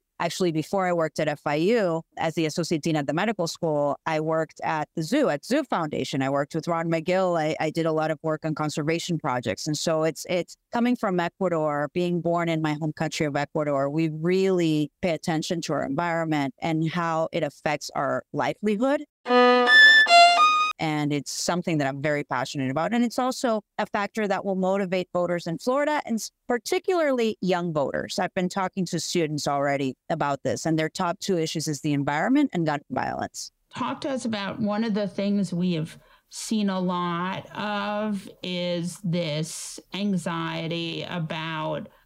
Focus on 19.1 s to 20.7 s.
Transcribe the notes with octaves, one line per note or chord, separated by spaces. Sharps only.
B3
A6
F5
D#6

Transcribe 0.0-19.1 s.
Actually, before I worked at FIU as the associate dean at the medical school, I worked at the zoo, at Zoo Foundation. I worked with Ron McGill. I, I did a lot of work on conservation projects. And so it's it's coming from Ecuador, being born in my home country of Ecuador, we really pay attention to our environment and how it affects our livelihood.